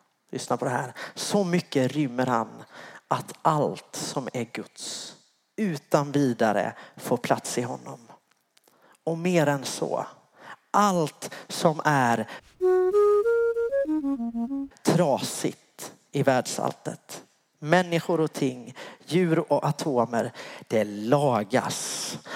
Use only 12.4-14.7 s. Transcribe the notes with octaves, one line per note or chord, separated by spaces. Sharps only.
F#4
G#4
A#4
A#4
C#5
D#4
C#4
A#3
A#3
C#4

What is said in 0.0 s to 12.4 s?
Lyssna på det här. Så mycket rymmer han att allt som är Guds utan vidare får plats i honom. Och mer än så, allt som är